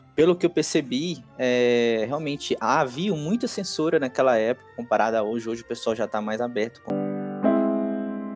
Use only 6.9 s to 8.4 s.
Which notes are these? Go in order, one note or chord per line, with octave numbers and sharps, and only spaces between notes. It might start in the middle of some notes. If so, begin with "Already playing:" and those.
Already playing: D3 G3 B3
G#3 C4 E4